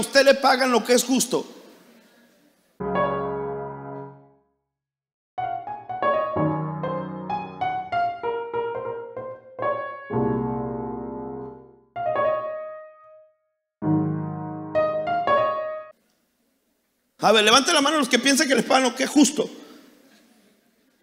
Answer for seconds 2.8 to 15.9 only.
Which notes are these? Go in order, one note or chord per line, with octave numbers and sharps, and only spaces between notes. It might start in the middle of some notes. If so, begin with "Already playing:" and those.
Already playing: C#2 C#3 F#3
C#5
F#5
F5
G#5
F#5
C#5
D#5
F#2 D#3 F#3 C#5
C5
G#5
F#5
F5
A#4
A#4
C5
A#4
C5
C5
C#5
C2 A#2 G#3
F5
D#5
C#5
D#5
G#2 D#3 F#3
D#5
F5
C#5
D#5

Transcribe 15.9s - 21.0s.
A ver, levante la mano los que piensan que les pagan lo que es justo.